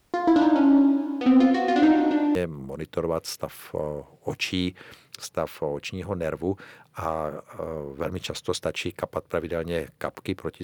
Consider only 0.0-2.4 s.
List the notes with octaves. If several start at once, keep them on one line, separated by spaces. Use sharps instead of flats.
F4
E4
D4
D#4
C#4
B3
C4
F4
F#4
F4
D4
D#4
D4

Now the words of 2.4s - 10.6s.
monitorovat stav očí, stav očního nervu a velmi často stačí kapat pravidelně kapky proti